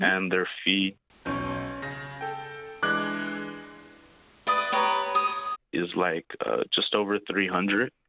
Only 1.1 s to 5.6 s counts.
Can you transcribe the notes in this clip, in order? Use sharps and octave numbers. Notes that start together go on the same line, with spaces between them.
B1 C#4 G6
C#3 A#6
A4 G5
E3 G#3 D4 D6 F#6 G#6
B4 D5 D#6
G4 B4 C#5 A#5
D#6